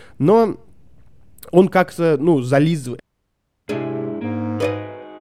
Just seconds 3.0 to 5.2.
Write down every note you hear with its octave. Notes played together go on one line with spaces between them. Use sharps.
G#2 C3 G#3 D4 E4 G#4
G#2 A#3
D#4 F#4 G#4 B4 D5 D#5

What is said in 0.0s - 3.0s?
Но он как-то, ну, зализывает.